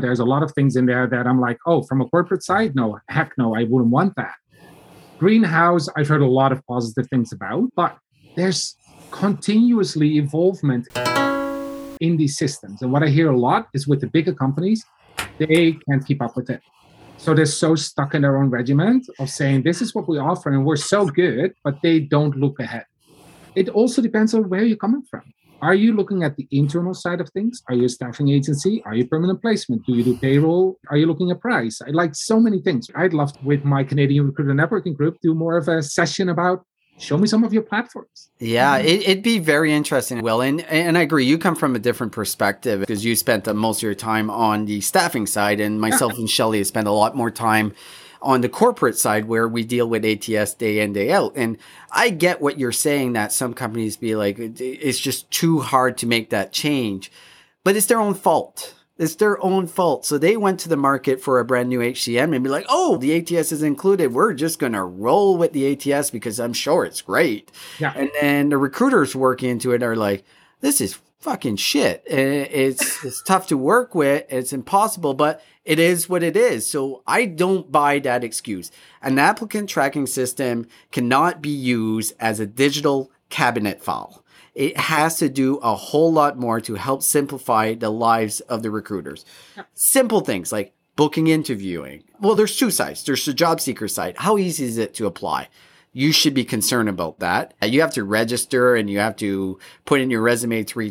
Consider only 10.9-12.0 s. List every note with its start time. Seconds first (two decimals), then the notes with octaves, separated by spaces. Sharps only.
10.95 B2
11.05 E4
11.16 C#4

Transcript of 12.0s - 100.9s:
in these systems. And what I hear a lot is with the bigger companies, they can't keep up with it. So they're so stuck in their own regiment of saying, this is what we offer and we're so good, but they don't look ahead. It also depends on where you're coming from. Are you looking at the internal side of things? Are you a staffing agency? Are you permanent placement? Do you do payroll? Are you looking at price? I like so many things. I'd love to, with my Canadian recruiter networking group, do more of a session about show me some of your platforms. Yeah, it, would be very interesting, Will. And, and I agree, you come from a different perspective because you spent the, most of your time on the staffing side, and myself and Shelley have spent a lot more time on the corporate side where we deal with ATS day in, day out. And I get what you're saying that some companies be like, it's just too hard to make that change, but it's their own fault it's their own fault. So they went to the market for a brand new HCM and be like, oh, the ATS is included. We're just going to roll with the ATS because I'm sure it's great. Yeah. And then the recruiters working into it are like, this is fucking shit. It's, it's tough to work with. It's impossible, but it is what it is. So I don't buy that excuse. An applicant tracking system cannot be used as a digital cabinet file it has to do a whole lot more to help simplify the lives of the recruiters. Simple things like booking interviewing. Well, there's two sides. There's the job seeker side. How easy is it to apply? You should be concerned about that. Uh, you have to register and you have to put in your resume three